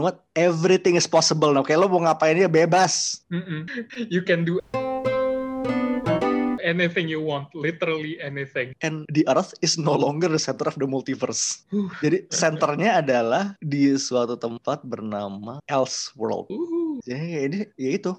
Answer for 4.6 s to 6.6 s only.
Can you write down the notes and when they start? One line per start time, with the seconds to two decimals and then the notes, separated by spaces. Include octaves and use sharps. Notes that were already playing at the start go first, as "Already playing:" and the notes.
4.74 C4
5.05 C4 C5
5.64 B3 D4
6.06 E3 F#3 D#4
6.21 B3 D4 G4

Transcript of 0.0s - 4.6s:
know what everything is possible now kayak lo mau ngapain dia bebas Mm-mm. You can do